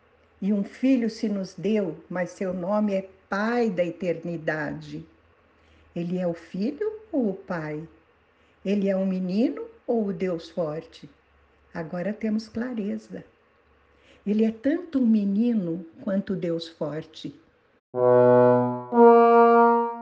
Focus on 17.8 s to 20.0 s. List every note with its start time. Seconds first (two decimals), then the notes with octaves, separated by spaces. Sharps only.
17.95 B2
18.94 A#3